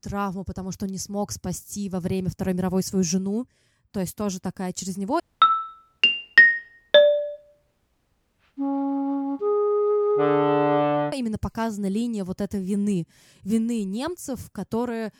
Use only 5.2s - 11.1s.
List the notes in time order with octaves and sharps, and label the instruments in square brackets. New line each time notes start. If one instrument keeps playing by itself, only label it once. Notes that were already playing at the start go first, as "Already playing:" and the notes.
[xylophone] E6
F7
A#6
D5
[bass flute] C#4
G#4
[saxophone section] D3